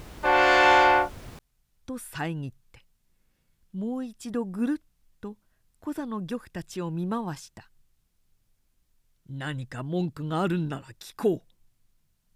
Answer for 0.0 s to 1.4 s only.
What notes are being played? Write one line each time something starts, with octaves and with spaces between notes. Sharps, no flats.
D4 F#4 C5 F5 A5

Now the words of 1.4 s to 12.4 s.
と遮ってもう一度ぐるっと小座の漁夫たちを見回した「何か文句があるんなら聞こう」